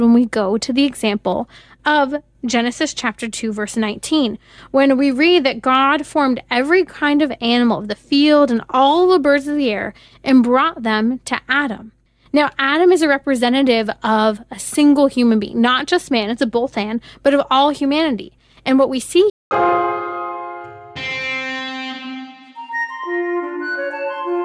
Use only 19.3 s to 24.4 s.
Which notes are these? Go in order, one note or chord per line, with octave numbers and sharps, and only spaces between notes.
F4 G#4 C5 D#6
C4
A#5
A#6
C6
F4
D4
F#6
C#5
A5
C6
F4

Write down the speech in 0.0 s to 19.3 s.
when we go to the example of Genesis chapter 2, verse 19, when we read that God formed every kind of animal of the field and all the birds of the air and brought them to Adam. Now, Adam is a representative of a single human being, not just man, it's a both and, but of all humanity. And what we see